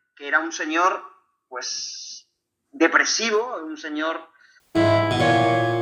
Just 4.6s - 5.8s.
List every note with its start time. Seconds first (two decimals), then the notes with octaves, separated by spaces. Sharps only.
4.76 G#2 E4
5.11 B2
5.20 A#2 C#5